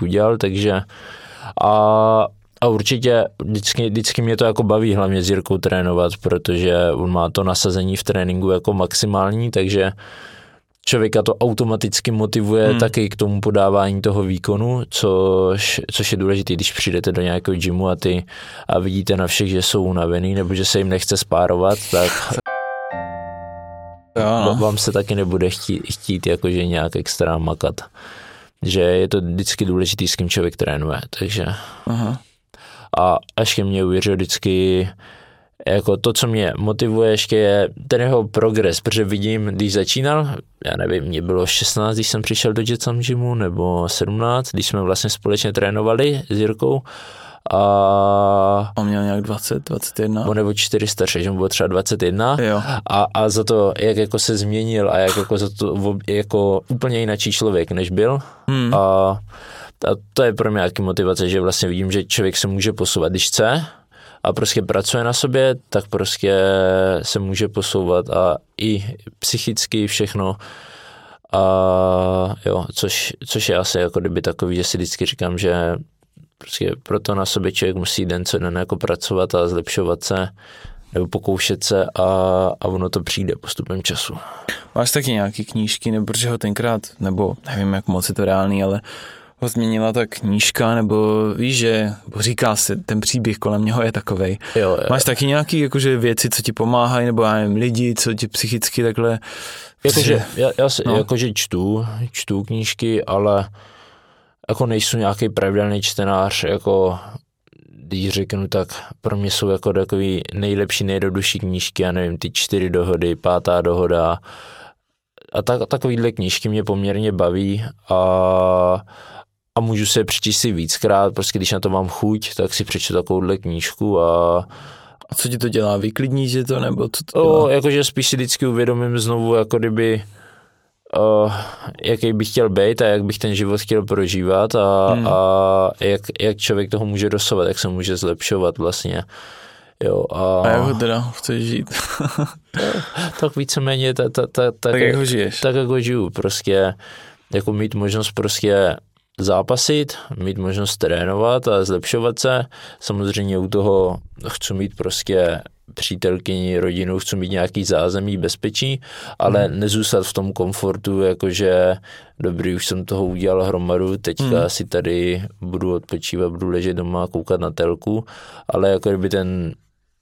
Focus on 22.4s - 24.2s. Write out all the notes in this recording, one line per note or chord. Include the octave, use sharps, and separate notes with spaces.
C5 E5 F#5 G5 D6 G6
G#1 F2 D5 F5 A5 A#6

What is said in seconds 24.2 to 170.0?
to vám se taky nebude chtít, chtít jakože nějak extra makat. Že je to vždycky důležité, s kým člověk trénuje, takže... Aha. A až ke mně uvěřil vždycky jako to, co mě motivuje ještě je ten jeho progres, protože vidím, když začínal, já nevím, mě bylo 16, když jsem přišel do Jetsam Gymu, nebo 17, když jsme vlastně společně trénovali s Jirkou, a... On měl nějak 20, 21? On nebo 400, že mu bylo třeba 21. Jo. A, a za to, jak jako se změnil a jak jako za to jako úplně jináčí člověk, než byl. Hmm. A, a to je pro mě nějaký motivace, že vlastně vidím, že člověk se může posouvat, když chce, a prostě pracuje na sobě, tak prostě se může posouvat a i psychicky všechno a jo, což, což je asi jako kdyby takový, že si vždycky říkám, že prostě proto na sobě člověk musí den co den jako pracovat a zlepšovat se nebo pokoušet se a, a ono to přijde postupem času. Máš taky nějaké knížky, nebo protože ho tenkrát, nebo nevím, jak moc je to reálný, ale ho změnila ta knížka, nebo víš, že říká se, ten příběh kolem něho je takovej. Jo, jo. Máš taky nějaký jakože věci, co ti pomáhají, nebo já nevím, lidi, co ti psychicky takhle... Jakože, já, já si, no. jakože čtu, čtu knížky, ale jako nejsou nějaký pravidelný čtenář, jako když řeknu, tak pro mě jsou jako takový nejlepší, nejjednodušší knížky, já nevím, ty čtyři dohody, pátá dohoda, a tak, takovýhle knížky mě poměrně baví a, a můžu se přečíst si víckrát, prostě když na to mám chuť, tak si přečtu takovouhle knížku a a co ti to dělá? Vyklidní že to, nebo co to dělá? O, jakože spíš si vždycky uvědomím znovu, jako kdyby uh, jaký bych chtěl být a jak bych ten život chtěl prožívat a, hmm. a jak, jak člověk toho může dosovat, jak se může zlepšovat vlastně. Jo, a, a jak ho teda chceš žít? tak víceméně ta, ta, ta, tak, tak, jak ho žiješ? Tak, jak ho žiju, prostě jako mít možnost prostě zápasit, mít možnost trénovat a zlepšovat se. Samozřejmě u toho chci mít prostě přítelkyni, rodinu, chci mít nějaký zázemí, bezpečí, ale hmm. nezůstat v tom komfortu, jakože dobrý, už jsem toho udělal hromadu, teďka hmm. si tady budu odpočívat, budu ležet doma, koukat na telku, ale jako kdyby ten